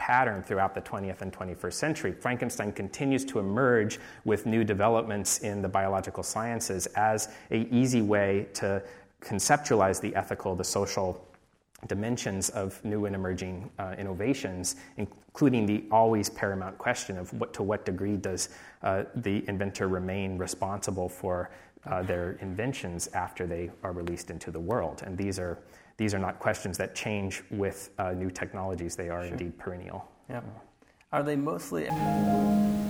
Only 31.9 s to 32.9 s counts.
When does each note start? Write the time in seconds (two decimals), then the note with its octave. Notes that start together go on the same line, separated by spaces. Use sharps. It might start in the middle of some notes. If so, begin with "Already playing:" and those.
Already playing: D#3 G#5
32.00 G#3
32.05 F5
32.16 G#3
32.27 F5
32.33 G#3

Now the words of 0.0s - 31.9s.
pattern throughout the 20th and 21st century. Frankenstein continues to emerge with new developments in the biological sciences as a easy way to conceptualize the ethical, the social, dimensions of new and emerging uh, innovations, including the always paramount question of what, to what degree does uh, the inventor remain responsible for uh, their inventions after they are released into the world. And these are, these are not questions that change with uh, new technologies, they are sure. indeed perennial. Yeah. Are they mostly, I